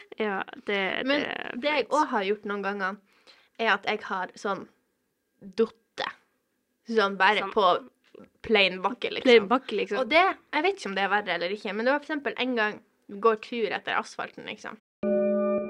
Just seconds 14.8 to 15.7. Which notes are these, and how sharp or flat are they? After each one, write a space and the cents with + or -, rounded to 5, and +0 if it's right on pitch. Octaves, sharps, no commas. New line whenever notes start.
G#3 +25 F#4 +0 D5 +30